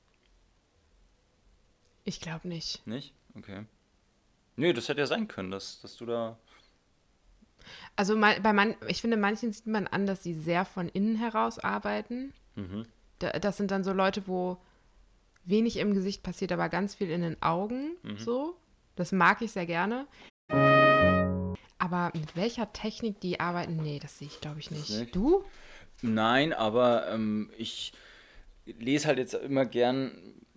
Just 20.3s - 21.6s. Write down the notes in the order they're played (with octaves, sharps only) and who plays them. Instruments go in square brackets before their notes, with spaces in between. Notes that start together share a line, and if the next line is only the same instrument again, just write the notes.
[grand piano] C#3 [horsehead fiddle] D#5
[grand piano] F#2